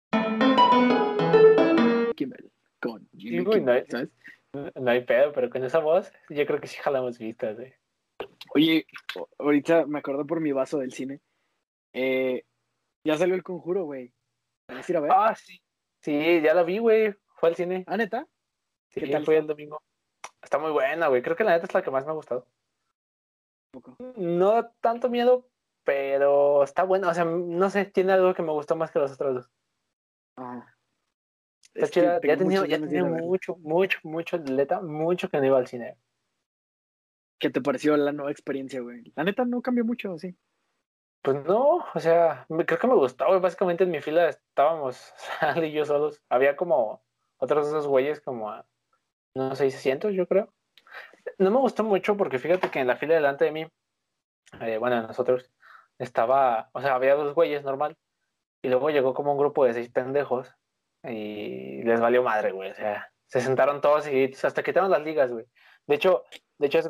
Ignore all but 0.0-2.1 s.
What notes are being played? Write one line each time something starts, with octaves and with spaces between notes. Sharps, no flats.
A3
C4
B5
B3
G#4
E3
A4
E4
A#3